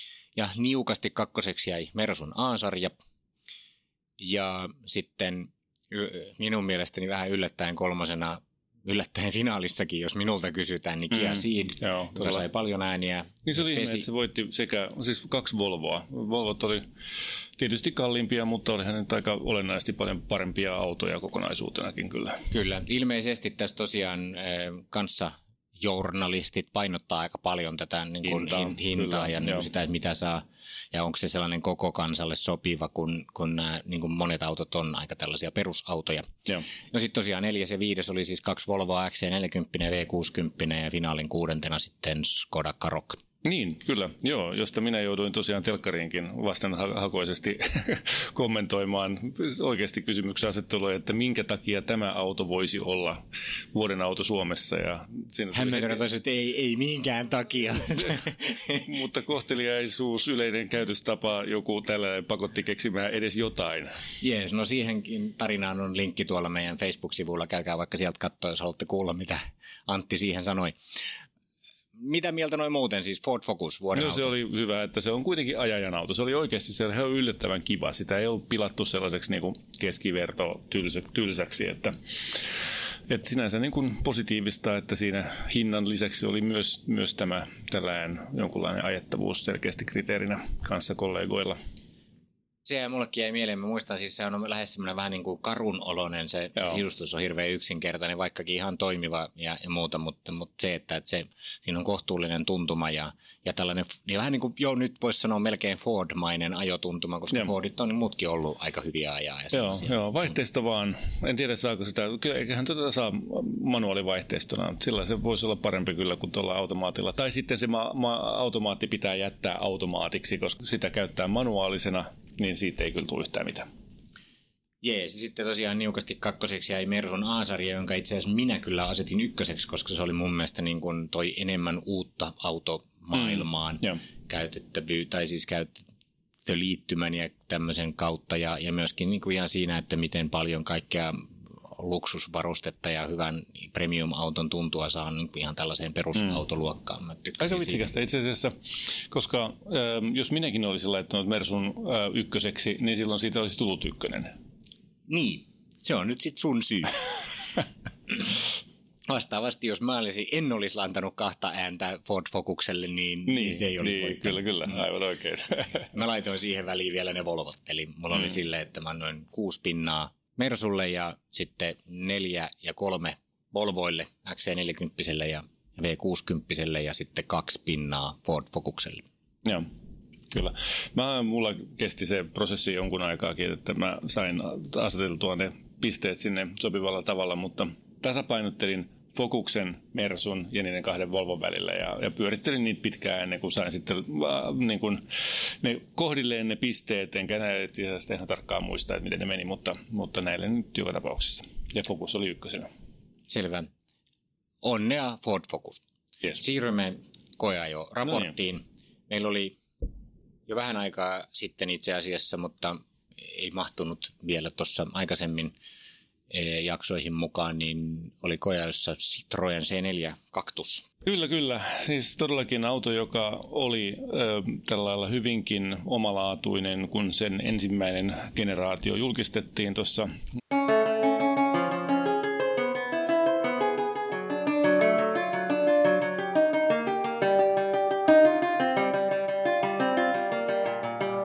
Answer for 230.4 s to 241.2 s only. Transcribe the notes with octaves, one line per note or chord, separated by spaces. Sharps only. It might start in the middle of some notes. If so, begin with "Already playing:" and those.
C#4
A3
A3
C#4
C#4
C#4
F3
F3
C#4
G#4
G#4
C5
B3
B3
E4
E4
C5
B3
G#4
G#4
G#4
F#3
D4
D4
F#3
A3
F#3
F4
F#3
D4
F4
F#3
F#3
G4
D#4
D#4
A#3
G4
A#3
G3
G4
G3
G4
G4
D#4
F4
F4
C4
G3
G3
G3
G3
F4
G3
C4
F4
G3
A#3
G3
A#2
A#2
G3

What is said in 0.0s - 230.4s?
ja niukasti kakkoseksi jäi Mersun A-sarja. Ja sitten minun mielestäni vähän yllättäen kolmosena yllättäen finaalissakin, jos minulta kysytään, niin Kia mm, Ceed, joo, sai paljon ääniä. Niin se oli ihme, että se voitti sekä, siis kaksi Volvoa. Volvot oli tietysti kalliimpia, mutta olihan nyt aika olennaisesti paljon parempia autoja kokonaisuutenakin kyllä. Kyllä, ilmeisesti tässä tosiaan äh, kanssa journalistit painottaa aika paljon tätä niin kuin hintaa, hintaa kyllä, ja niin sitä, että mitä saa, ja onko se sellainen koko kansalle sopiva, kun, kun nämä niin kuin monet autot on aika tällaisia perusautoja. Joo. No sitten tosiaan neljäs ja viides oli siis kaksi Volvo XC40 V60 ja finaalin kuudentena sitten Skoda Karoq niin, kyllä. Joo, josta minä jouduin tosiaan telkkariinkin vastenhakoisesti kommentoimaan oikeasti kysymyksen asettelua, että minkä takia tämä auto voisi olla vuoden auto Suomessa. Ja Hän tuli... että ei, ei minkään takia. Mutta kohteliaisuus, yleinen käytöstapa, joku tällä pakotti keksimään edes jotain. Jees, no siihenkin tarinaan on linkki tuolla meidän Facebook-sivulla. Käykää vaikka sieltä katsoa, jos haluatte kuulla, mitä Antti siihen sanoi mitä mieltä noin muuten, siis Ford Focus vuoden no, auto? se oli hyvä, että se on kuitenkin ajajan auto. Se oli oikeasti se oli yllättävän kiva. Sitä ei ollut pilattu sellaiseksi niin keskiverto tylsä, tylsäksi, että että sinänsä niin kuin positiivista, että siinä hinnan lisäksi oli myös, myös tämä tällainen jonkunlainen ajettavuus selkeästi kriteerinä kanssa kollegoilla se mullekin jäi mieleen. Mä muistan siis se on lähes semmoinen vähän niin kuin karun oloinen. Se, se sisustus on hirveän yksinkertainen, vaikkakin ihan toimiva ja, ja muuta, mutta, mutta se, että, että se, siinä on kohtuullinen tuntuma ja, ja tällainen, niin vähän niin kuin jo nyt voisi sanoa melkein Ford-mainen ajotuntuma, koska joo. Fordit on muutkin ollut aika hyviä ajaa. Ja joo, joo, vaihteista vaan. En tiedä saako sitä, kyllä eiköhän tätä saa manuaalivaihteistona. Sillä se voisi olla parempi kyllä kuin tuolla automaatilla. Tai sitten se ma- ma- automaatti pitää jättää automaatiksi, koska sitä käyttää manuaalisena niin siitä ei kyllä tule yhtään mitään. Jees, sitten tosiaan niukasti kakkoseksi jäi Mersun A-sarja, jonka itse asiassa minä kyllä asetin ykköseksi, koska se oli mun mielestä niin kuin toi enemmän uutta automaailmaan mm, käytettävyyttä, tai siis käyttöliittymän ja tämmöisen kautta, ja, ja myöskin niin kuin ihan siinä, että miten paljon kaikkea luksusvarustetta ja hyvän premium-auton tuntua saa niin ihan tällaiseen perusautoluokkaan. Mä Ai se on itsekästä itse asiassa, koska äh, jos minäkin olisin laittanut Mersun äh, ykköseksi, niin silloin siitä olisi tullut ykkönen. Niin, se on nyt sitten sun syy. Vastaavasti, jos mä olisin, en olisi antanut kahta ääntä Ford Focukselle, niin, niin, niin se ei olisi niin, Kyllä, kyllä, aivan oikein. mä laitoin siihen väliin vielä ne Volvot, eli mulla mm. oli silleen, että mä annoin kuusi pinnaa Mersulle ja sitten neljä ja kolme Volvoille, XC40 ja V60 ja sitten kaksi pinnaa Ford Focukselle. Joo, kyllä. Mä, mulla kesti se prosessi jonkun aikaakin, että mä sain aseteltua ne pisteet sinne sopivalla tavalla, mutta tasapainottelin Fokuksen, Mersun ja niiden kahden Volvon välillä ja, ja pyörittelin niitä pitkään ennen kuin sain sitten äh, niin kuin, ne kohdilleen ne pisteet, enkä näitä ihan tarkkaan muista, että miten ne meni, mutta, mutta näille nyt joka tapauksessa. Ja Focus oli ykkösenä. Selvä. Onnea Ford Focus. Yes. Siirrymme koeajo raporttiin. No niin. Meillä oli jo vähän aikaa sitten itse asiassa, mutta ei mahtunut vielä tuossa aikaisemmin jaksoihin mukaan, niin oli koeajossa Citroen C4 Cactus. Kyllä, kyllä. Siis todellakin auto, joka oli ö, tällä lailla hyvinkin omalaatuinen, kun sen ensimmäinen generaatio julkistettiin tuossa